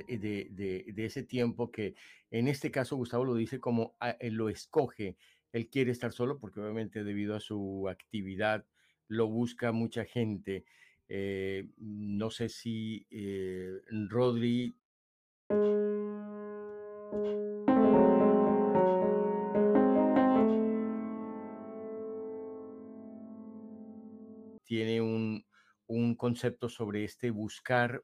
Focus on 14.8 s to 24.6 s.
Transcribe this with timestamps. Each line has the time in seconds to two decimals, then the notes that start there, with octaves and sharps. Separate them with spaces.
15.50 G#3
17.12 G#3
17.68 C4
17.76 A3
17.84 G#3
17.93 F#3
18.20 G#3
18.47 G#3
18.75 F#3
19.02 G#3
19.55 G#3
19.75 C4
19.96 D#4
20.16 C4
20.36 A3